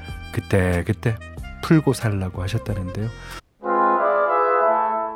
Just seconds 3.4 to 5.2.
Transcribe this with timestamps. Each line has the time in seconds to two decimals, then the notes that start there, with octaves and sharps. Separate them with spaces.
3.63 G#3 C4 F4 B4 F5
3.95 E4 G#4 D5 F5
4.27 F4 G#4 B4 E5
4.60 A3 E4 A4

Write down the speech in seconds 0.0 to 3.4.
그때 그때 풀고 살라고 하셨다는데요.